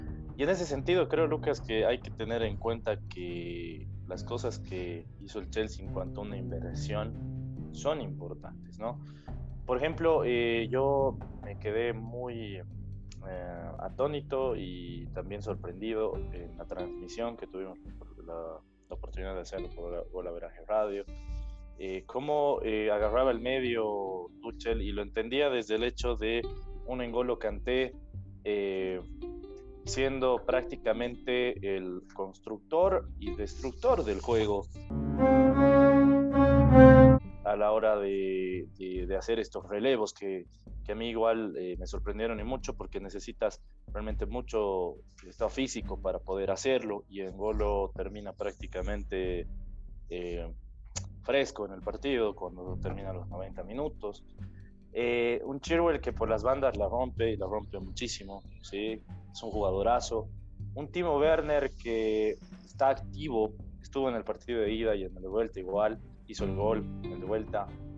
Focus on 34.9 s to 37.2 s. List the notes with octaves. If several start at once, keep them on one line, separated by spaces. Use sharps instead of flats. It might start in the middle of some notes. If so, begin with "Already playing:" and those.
Already playing: D2 C#3
C4
C#4
D2 C3 C#4
C4